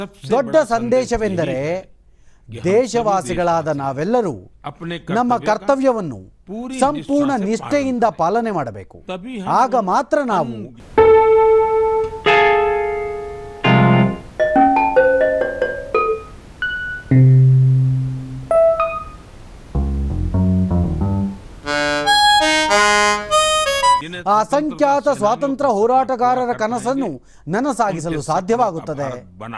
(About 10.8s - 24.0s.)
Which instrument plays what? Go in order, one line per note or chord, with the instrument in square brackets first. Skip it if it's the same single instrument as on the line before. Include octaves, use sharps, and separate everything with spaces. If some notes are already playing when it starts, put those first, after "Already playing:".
[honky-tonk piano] A4
[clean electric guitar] G#4 A4 F5 G#5 A5
C2 C3 F3 G#3 F4
[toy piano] D#5
C#4
A5
C5
D#5
C#5
C#5
A4
[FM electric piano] F#6
C3
E5
D#6
[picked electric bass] C#2
F1
F#2
F2
D#1
G2
[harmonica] D3
G#5
D#4
G#3
D#5
C#5
B5